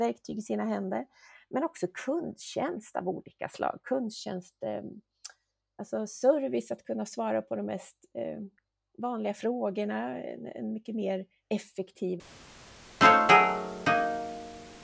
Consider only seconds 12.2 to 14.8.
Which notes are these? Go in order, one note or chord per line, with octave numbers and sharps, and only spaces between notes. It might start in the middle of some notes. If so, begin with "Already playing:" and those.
A3 D#4 F4 C5 C#5
F#3 A3 G#4 A#4
A#3 D#4